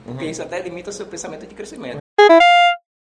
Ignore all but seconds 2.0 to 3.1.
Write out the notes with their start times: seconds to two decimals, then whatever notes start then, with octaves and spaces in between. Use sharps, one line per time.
2.18 G#4
2.29 E4
2.40 F5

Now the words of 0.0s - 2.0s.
Porque isso até limita seu pensamento de crescimento.